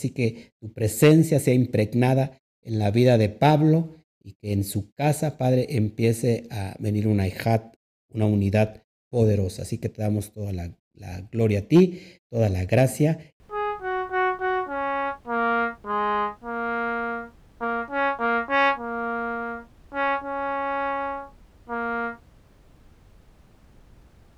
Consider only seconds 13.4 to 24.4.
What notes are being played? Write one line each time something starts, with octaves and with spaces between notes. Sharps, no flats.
G#4
F#4
F#4
F#4
C#4
A#3
G#3
A#3
A#3
C#4
A#3
C#4
A#3
C#4
C#4
A#3